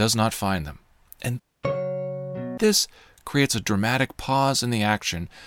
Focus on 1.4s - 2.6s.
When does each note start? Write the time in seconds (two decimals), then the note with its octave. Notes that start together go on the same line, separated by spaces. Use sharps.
1.65 C#3 F#3 C#5
2.35 B2 F#3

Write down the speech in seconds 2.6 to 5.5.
this creates a dramatic pause in the action